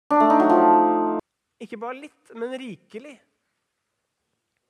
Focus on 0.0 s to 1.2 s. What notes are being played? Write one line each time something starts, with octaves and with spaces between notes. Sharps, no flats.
D4
A3
D#4
F#3
F3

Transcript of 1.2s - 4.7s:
Ikke bare litt, men rikelig.